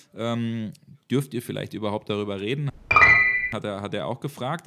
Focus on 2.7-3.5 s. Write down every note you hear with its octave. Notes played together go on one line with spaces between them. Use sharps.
D7
D#6
B6
C7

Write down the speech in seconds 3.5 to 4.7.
Hat er, hat er auch gefragt.